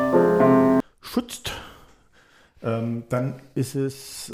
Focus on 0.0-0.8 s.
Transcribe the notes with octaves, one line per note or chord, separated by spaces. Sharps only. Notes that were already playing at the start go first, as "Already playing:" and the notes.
Already playing: C3 D5
F3 G#3 C4
C3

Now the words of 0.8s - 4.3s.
schützt, ähm, dann ist es